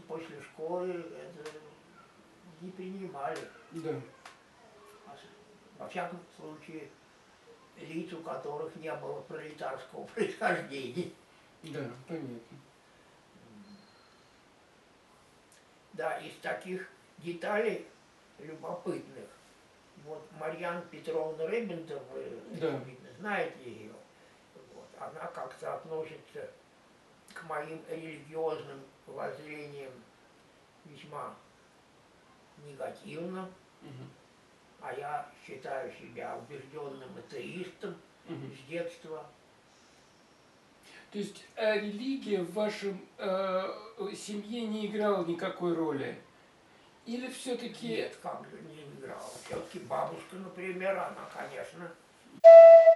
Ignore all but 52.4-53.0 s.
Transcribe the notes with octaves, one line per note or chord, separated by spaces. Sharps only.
E5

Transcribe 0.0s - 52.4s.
после школы это не принимали. Да. Во всяком случае, лиц, у которых не было пролетарского происхождения. Да, понятно. Да, из таких деталей любопытных. Вот Марьяна Петровна Рыбентов, вы, Да. видно, знаете ее. Вот, она как-то относится к моим религиозным воззрениям весьма негативно, Мгм. а я считаю себя убежденным атеистом Мгм. с детства. То есть э, религия в вашем э, семье не играла никакой роли? Или все-таки... Нет, как же не играл. Все-таки бабушка, например, она, конечно,